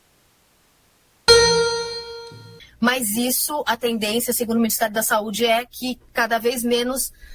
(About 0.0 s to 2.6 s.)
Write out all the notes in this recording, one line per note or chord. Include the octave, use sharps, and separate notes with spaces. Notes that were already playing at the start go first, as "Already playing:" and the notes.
A#4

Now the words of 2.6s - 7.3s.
mas isso, a tendência, segundo o Ministério da Saúde, é que cada vez menos